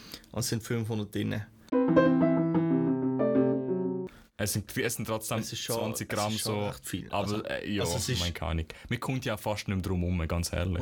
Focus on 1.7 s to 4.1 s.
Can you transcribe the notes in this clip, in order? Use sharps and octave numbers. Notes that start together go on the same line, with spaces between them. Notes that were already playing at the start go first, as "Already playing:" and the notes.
C4 B4
E3
C5
C4
E3 E5
E3
E3
C3
C3
C3
A3 D5
C3
C3
F#3
C3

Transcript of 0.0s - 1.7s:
Und es sind 500 drin.